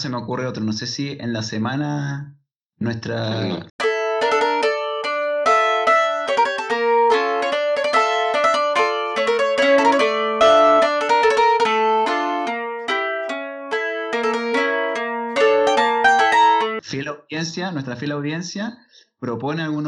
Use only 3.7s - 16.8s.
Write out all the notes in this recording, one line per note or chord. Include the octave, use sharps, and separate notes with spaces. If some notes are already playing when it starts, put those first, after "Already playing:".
E4 A4 D5
D4 A#4
A4
A#4
A4 D5
D4 D5
F4 A4 E5
D4 E5
G4 C#5
A#4
C#5
A4
A#3 A#4
C#4 F4 A4
C#5
D4 D5
C#5
D5
F4 A4 E5
D4 D5
E5
D5
F4 A4 D5
A3 C#5
A#4
C#5
C#4 E4 C#5
A4
A#4
C#5
A3 D5
D4 F4 A4 E5
D4 D5
A4
A#4
A4
C#5
A#4
A#4
A3 A4
D4 F4 A4
A#3
E4 G4
C#4
E4 A4
A#3 A#4
A4
A#4
C#4 E4
A#3
D4 A4 C#5
G5
A#3 A5
G5
E4 A4
A#5
A3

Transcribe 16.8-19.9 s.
fiel audiencia, nuestra fiel audiencia, propone algún